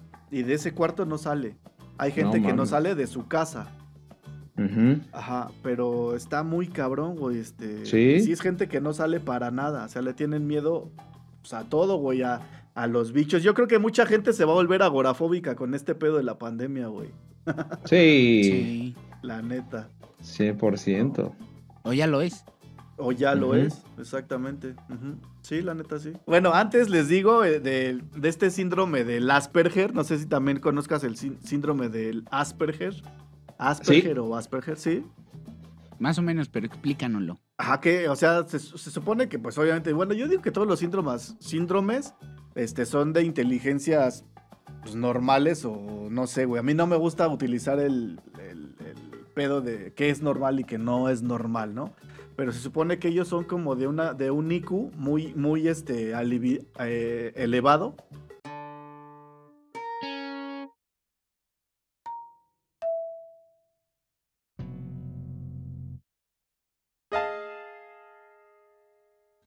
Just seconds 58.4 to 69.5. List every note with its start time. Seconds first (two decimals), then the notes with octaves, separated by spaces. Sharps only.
58.45 D3
59.75 A#4
60.03 C#4
62.06 A#5
62.82 E5
64.59 F1 B2 F#3
67.12 G#4 D#5 F5 A5